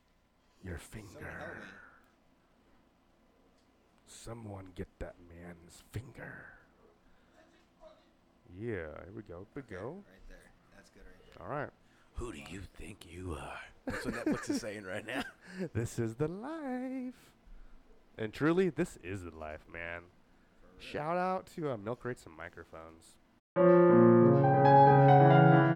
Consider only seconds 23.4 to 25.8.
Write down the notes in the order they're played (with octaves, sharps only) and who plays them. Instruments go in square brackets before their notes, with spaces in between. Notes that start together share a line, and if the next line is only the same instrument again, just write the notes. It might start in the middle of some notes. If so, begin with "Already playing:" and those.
[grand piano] F3 C#5
A#2
C#3
G5
C#3
G#5
C#3 G5
F#5
E3
F5
E3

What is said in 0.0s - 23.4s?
Your Someone help finger. me. Someone get that man's finger. Yeah, here we go. Here we go. Right there. That's good right there. All right. Who do you think you are? That's what Netflix is saying right now. this is the life. And truly, this is the life, man. Shout out to uh, Milk Crates and Microphones.